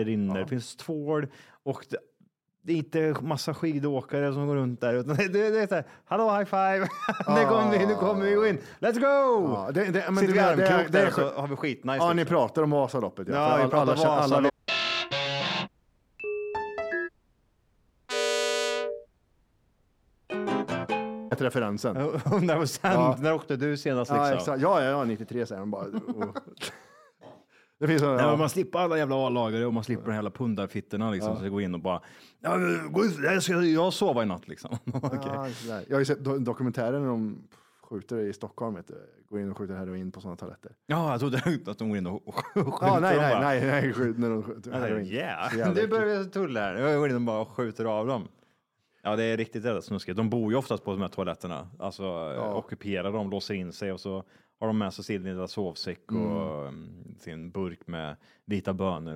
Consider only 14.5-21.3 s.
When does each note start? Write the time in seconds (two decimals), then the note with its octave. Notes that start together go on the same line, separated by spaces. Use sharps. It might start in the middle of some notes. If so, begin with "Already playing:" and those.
14.69 F4 E5
15.12 C#3
15.42 C2 F2
16.20 G#4 E7
16.55 A5
16.78 E5
16.91 F4 G#6 A6
18.11 B3 G#4 A#4 D5
20.30 G#3 F#4 D#5
20.47 C#3 G#3 C4 D#4 E4 G4
20.68 F2 A#2 F3 C4 D5 E5
20.89 A3 A4 C5 G#5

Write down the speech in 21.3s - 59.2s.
vet referensen. 100 procent. Ja. När åkte du senast Ja, liksom? exakt. Ja, ja, ja, 93 säger de bara. Och, det finns sådana, ja. man slipper alla jävla A-lagare och man slipper de jävla pundarfittorna liksom. Så det går in och bara, ja, jag ska jag sova i natt liksom. Ja, sådär. Jag har ju sett do- dokumentärer när de skjuter i Stockholm, vet du. går in och skjuter heroin på sådana toaletter. Ja, jag trodde att de går in och skjuter. Ja, nej, nej, nej, nej, skjut, när de skjuter heroin. Yeah, nu börjar vi tulla här. Jag går in och bara skjuter av dem. Ja, det är riktigt jävla snuskigt. De bor ju oftast på de här toaletterna. Alltså ja. ockuperar dem, låser in sig och så har de med sig sin lilla sovsäck och mm, sin burk med vita bönor.